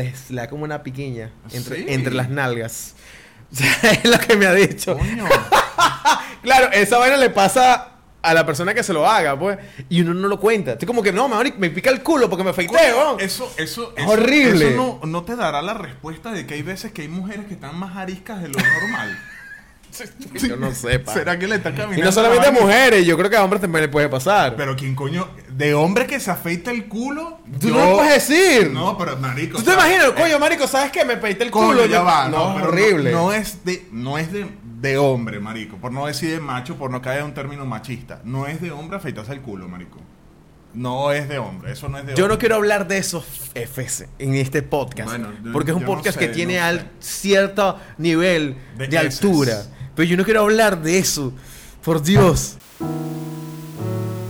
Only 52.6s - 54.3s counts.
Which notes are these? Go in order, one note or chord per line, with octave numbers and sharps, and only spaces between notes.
D#3 B3 E4
A2 F#3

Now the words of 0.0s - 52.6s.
les, le da como una piquiña entre, Sí. entre las nalgas. O sea, es lo que me ha dicho. Coño. Claro, esa vaina le pasa a la persona que se lo haga, pues. Y uno no lo cuenta. Estoy como que no, me, me pica el culo porque me afeité, weón. Eso, eso, Es horrible. Eso no, no te dará la respuesta de que hay veces que hay mujeres que están más ariscas de lo normal. Yo no sé, pa. ¿Será que le está caminando? Y no solamente a mujeres, yo creo que a hombres también le puede pasar. Pero quién coño, de hombre que se afeita el culo. Tú yo- no lo puedes decir. No, pero marico. ¿Tú te imaginas, eh, coño, marico, sabes que me afeité el coño, culo? ya Yo- va, No, no, pero horrible. No, es de, no es de, de hombre, marico. Por no decir de macho, por no caer en un término machista. No es de hombre afeitarse el culo, marico. No es de hombre, eso no es de Yo no hombre. quiero hablar de esos Fs en este podcast. Bueno, porque es un no podcast sé, que tiene al cierto nivel de, altura. Pero yo no quiero hablar de eso. Por Dios.